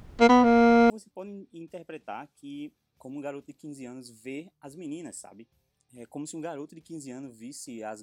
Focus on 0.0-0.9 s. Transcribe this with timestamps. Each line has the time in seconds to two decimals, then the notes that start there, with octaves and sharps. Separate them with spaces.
0.21 A#3
0.29 B3
0.44 A#3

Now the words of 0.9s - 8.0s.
você pode interpretar que como um garoto de 15 anos vê as meninas, sabe? É como se um garoto de 15 anos visse as